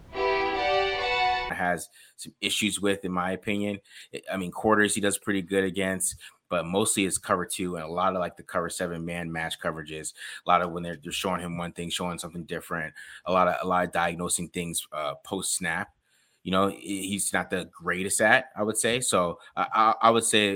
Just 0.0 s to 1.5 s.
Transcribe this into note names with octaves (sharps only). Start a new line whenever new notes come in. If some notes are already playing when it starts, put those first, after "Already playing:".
B3 E4 G4
G4 D5 F#5 A5
F#4 B4 F#5 A5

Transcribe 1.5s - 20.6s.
of has some issues with, in my opinion. I mean, quarters he does pretty good against, but mostly it's cover two and a lot of like the cover seven man match coverages. A lot of when they're, they're showing him one thing, showing something different. A lot of a lot of diagnosing things uh, post snap you know he's not the greatest at i would say so i, I would say